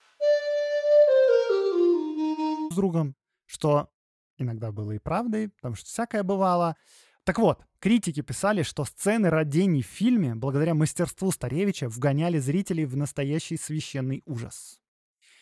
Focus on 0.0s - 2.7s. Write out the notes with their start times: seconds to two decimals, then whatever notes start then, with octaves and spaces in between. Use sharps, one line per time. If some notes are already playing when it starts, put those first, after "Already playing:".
0.21 D5
1.08 C5
1.28 A#4
1.50 G4
1.72 F4
1.93 D#4
2.15 D#4
2.37 D#4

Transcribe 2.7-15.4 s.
с другом, что иногда было и правдой, потому что всякое бывало. Так вот, критики писали, что сцены родений в фильме, благодаря мастерству Старевича, вгоняли зрителей в настоящий священный ужас.